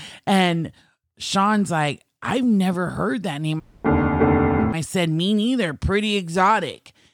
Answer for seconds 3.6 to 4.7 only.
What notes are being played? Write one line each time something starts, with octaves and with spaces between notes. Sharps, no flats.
F1 D#2 D3
F1 D#2 D3
A2